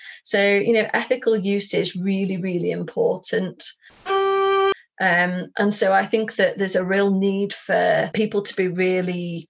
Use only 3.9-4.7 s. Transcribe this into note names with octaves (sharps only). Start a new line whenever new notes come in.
G4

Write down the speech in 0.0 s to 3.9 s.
so you know ethical use is really really important